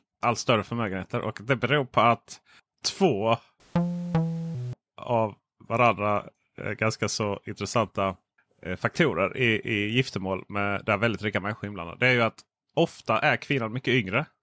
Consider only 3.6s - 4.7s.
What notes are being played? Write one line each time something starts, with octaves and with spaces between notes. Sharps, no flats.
F3
E3
B2